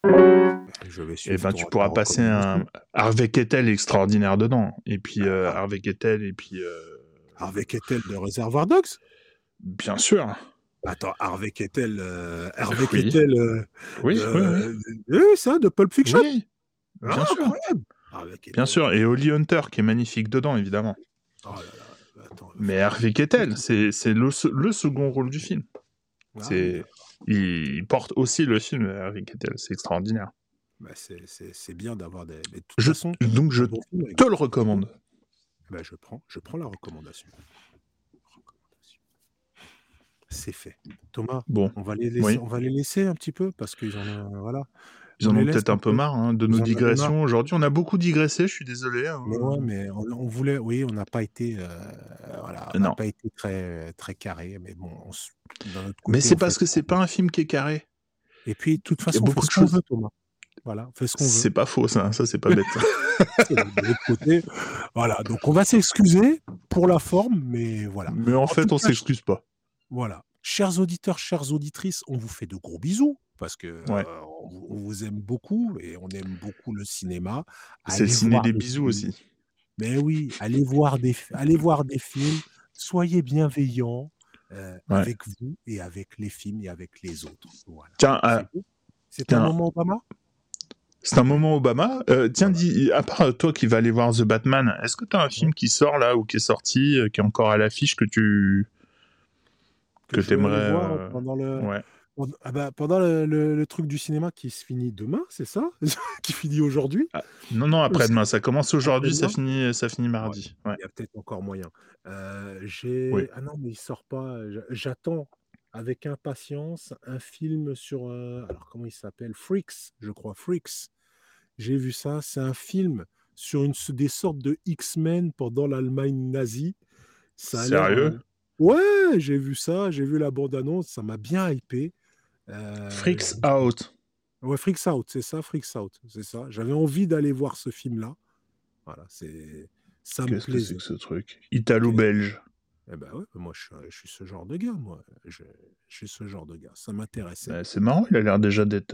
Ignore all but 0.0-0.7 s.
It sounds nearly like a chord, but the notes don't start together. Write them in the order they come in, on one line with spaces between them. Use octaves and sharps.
G3 F#3 C#4 F#4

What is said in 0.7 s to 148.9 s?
je vais suivre. Eh ben, tu pourras passer un Harvey Kettel extraordinaire dedans. Et puis euh, ah. Harvey Kettel, et puis. Euh... Harvey Kettel de Reservoir Dogs? Bien sûr. Attends, Harvey Kettel. Harvey oui. Kettel. oui, oui, oui. ça, de Pulp Fiction? Oui. Bien ah, sûr. Bien sûr. Et Holly Hunter, qui est magnifique dedans, évidemment. Oh là là. Attends, Mais Harvey Kettel, c'est le, le second rôle du film. Ah, c'est il porte aussi le film Kettel. C'est extraordinaire. Bah c'est bien d'avoir des. De je, façon, donc je te le recommande. Bah je prends, je prends la recommandation. C'est fait. Thomas, bon. on, va les laisser, on va les laisser un petit peu parce qu'ils en ont. Voilà. Ils en ont peut-être un peu marre hein, de nos digressions. Aujourd'hui, on a beaucoup digressé, je suis désolé. Hein. Mais ouais, mais on, voulait, oui, on n'a pas été, euh, voilà, on n'a pas été très, très carré, mais bon. mais c'est parce que c'est pas un film qui est carré. Et puis, de toute façon, on qu'on veut, Thomas. Voilà, fait ce qu'on veut. C'est pas faux, ça. Ça, c'est pas bête. de l'autre côté, voilà. Donc, on va s'excuser pour la forme, mais voilà. Mais en, fait, on s'excuse pas. Voilà. Chers auditeurs, chères auditrices, on vous fait de gros bisous parce que euh, on, vous aime beaucoup et on aime beaucoup le cinéma. C'est le ciné des bisous aussi. Mais oui, allez voir des, allez voir des films, soyez bienveillants euh, avec vous et avec les films et avec les autres. Tiens, c'est un moment Obama? C'est un moment Obama. Euh, tiens, dis, à part toi qui vas aller voir The Batman, est-ce que tu as un film qui sort là ou qui est sorti, qui est encore à l'affiche que tu que, tu aimerais pendant le. Ouais ah bah, pendant le, le- le truc du cinéma qui se finit demain, c'est ça? Qui finit aujourd'hui? Ah, Non, non, après-demain. Ça commence aujourd'hui, ça finit, ça finit mardi. Ouais. Il y a peut-être encore moyen. Euh, j'ai... Oui. Ah non, mais il sort pas. J'attends avec impatience un film sur... euh, Alors, comment il s'appelle? Freaks, je crois. Freaks. J'ai vu ça. C'est un film sur une, des sortes de X-Men pendant l'Allemagne nazie. Ça Sérieux? Ouais, j'ai vu ça. J'ai vu la bande-annonce. Ça m'a bien hypé. Euh, Freaks Out. Ouais, Freaks Out, c'est ça, Freaks Out, c'est ça. J'avais envie d'aller voir ce film-là. Voilà, c'est ça me Qu'est-ce que c'est que ce truc? Italo-belge. Eh ben ouais, moi je, suis- je suis ce genre de gars, moi. Je, je suis ce genre de gars. Ça m'intéressait. Ouais, c'est marrant, il a l'air déjà d'être.